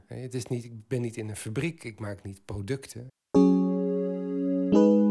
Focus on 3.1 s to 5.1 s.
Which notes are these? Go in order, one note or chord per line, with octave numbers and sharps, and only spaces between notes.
F#3 C#4 G#4 C#5
G#3 D#4 G#4 B4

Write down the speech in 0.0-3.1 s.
Het is niet, ik ben niet in een fabriek, ik maak niet producten.